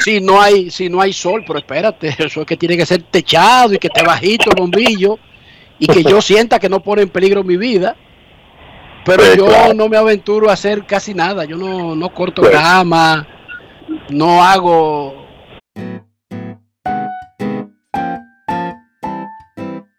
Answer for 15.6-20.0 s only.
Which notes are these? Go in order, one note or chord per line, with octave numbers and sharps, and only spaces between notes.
A2 F#3 B3
A2 F#3 B3
C3 D#3 G#3 B3 F#5
C3 D#3 G#3 B3
F3 A#3 C#4 G5
F3 A#3 C#4 A5
E3 G3 C4 E4 A5
E3 G3 C4 E4